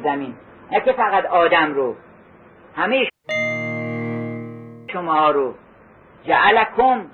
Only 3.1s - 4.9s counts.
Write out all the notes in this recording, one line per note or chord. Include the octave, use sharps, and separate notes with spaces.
A#2 D#3 D#5 C7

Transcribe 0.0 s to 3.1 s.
زمین نه که فقط آدم رو. همه